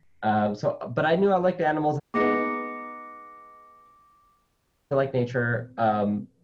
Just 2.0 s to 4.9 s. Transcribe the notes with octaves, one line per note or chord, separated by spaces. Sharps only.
G#3 B3 D#4 D6 A#6 C#7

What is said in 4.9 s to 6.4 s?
I like nature. Um,